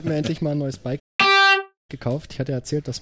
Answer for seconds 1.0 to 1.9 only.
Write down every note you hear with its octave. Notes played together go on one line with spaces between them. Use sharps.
G4